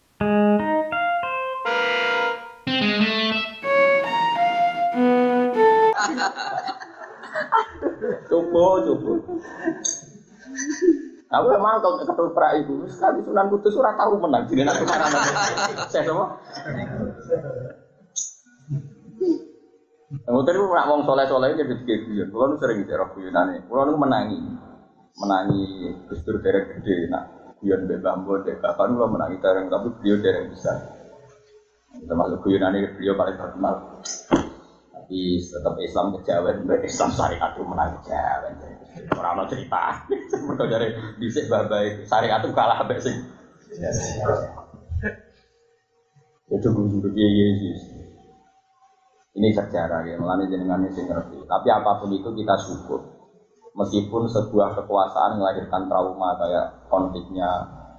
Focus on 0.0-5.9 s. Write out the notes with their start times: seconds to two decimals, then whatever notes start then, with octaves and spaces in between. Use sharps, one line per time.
0.21 G#3
0.60 D#4
0.92 F5
1.23 C5
1.66 A#4 B4 F5
2.67 C4
2.81 G#3
3.01 A3
3.32 E5
3.65 C#5
4.06 A#5
4.38 F5
4.94 B3
5.55 A4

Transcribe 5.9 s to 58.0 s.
Coba, coba. Aku memang kalau ketoprak itu, sekali Sunan Kudus ora tahu menang. Jadi nanti. Saya semua. Kamu tadi nak wong soleh soleh jadi tiga guyon. Kalau nu sering cerok guyonane, kalau nu menangi, menangi gestur derek gede. Nah, guyon be bambu dek kapan lo menangi dereng tapi beliau dereng besar. Termasuk guyonane beliau paling terkenal. Tapi tetap Islam kejawen, Islam syariat itu menang kejawen. Orang mau cerita, mereka dari bisik babai syariat itu kalah sampai sing. Itu juga Yesus. Ini sejarah ya, melani jenengan ini ngerti. Tapi apa pun itu kita syukur. Meskipun sebuah kekuasaan melahirkan trauma kayak konfliknya